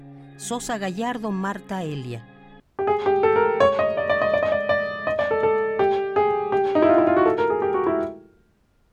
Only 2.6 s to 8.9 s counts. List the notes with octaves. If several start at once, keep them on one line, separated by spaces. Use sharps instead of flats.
G4
G#4
G4
A4
A#4
C#5
D#5
D5
D5
D#5
D5
D#5
D5
D5
D#5
D5
A4
A4
G4
G#4
G4
D#4
E4
F4
E4
F4
F#4
A4
A#4
G#4
G4
F#4
E4